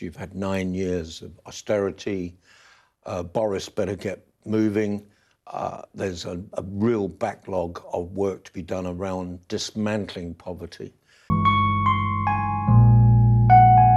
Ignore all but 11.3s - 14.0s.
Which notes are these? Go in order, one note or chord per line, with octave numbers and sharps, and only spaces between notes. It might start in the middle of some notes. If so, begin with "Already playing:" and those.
Already playing: G1 G2 E3 G#3 C#6
C#6
C6
G#5
A#1 A#2 F3 G#3
F#5
G#5